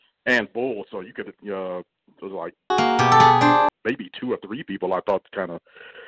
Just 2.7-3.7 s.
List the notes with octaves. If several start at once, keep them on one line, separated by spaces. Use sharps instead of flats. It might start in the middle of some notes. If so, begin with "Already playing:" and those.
Already playing: F#4 G#4
A#3
B2 G4
A4
B3 G#4
D4 C5